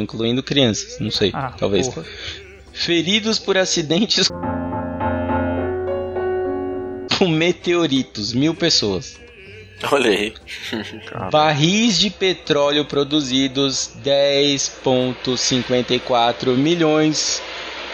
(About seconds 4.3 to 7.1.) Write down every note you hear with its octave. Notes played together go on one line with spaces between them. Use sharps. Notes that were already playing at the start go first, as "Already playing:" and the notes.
Already playing: F2 F3
F2
F2
F2
F2
F#4
C#5
F#4
C#4
C#4